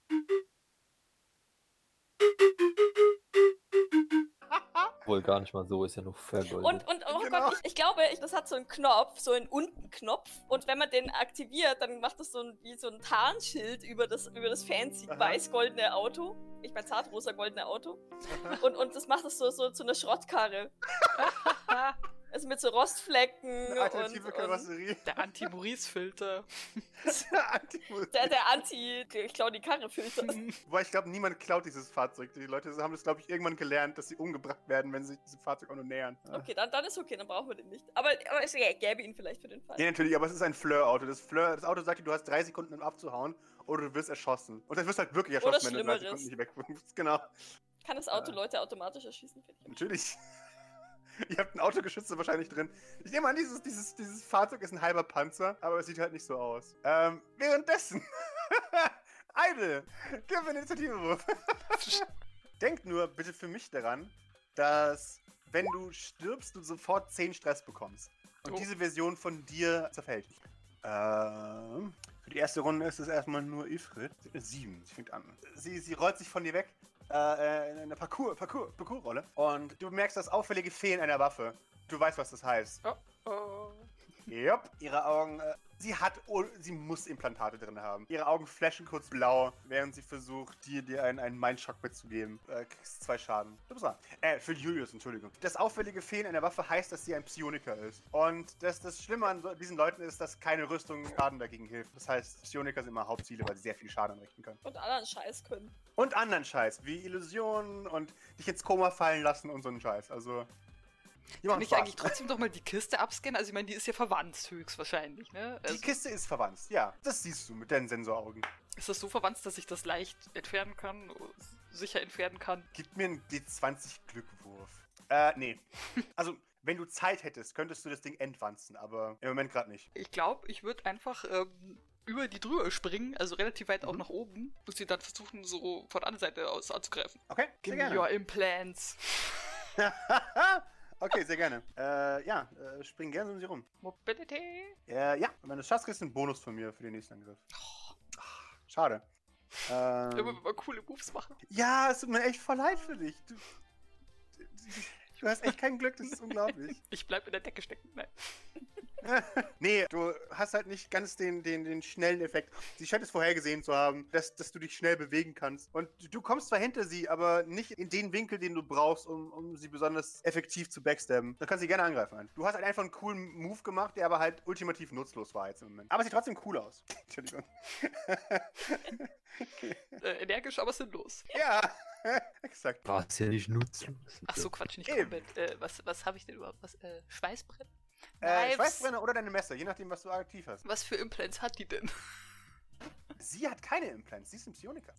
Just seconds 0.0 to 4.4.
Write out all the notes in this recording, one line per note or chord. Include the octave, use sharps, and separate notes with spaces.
D#4
G4
G#4
G4
F4
G#4
G#4
G4
G4
D#4
D#4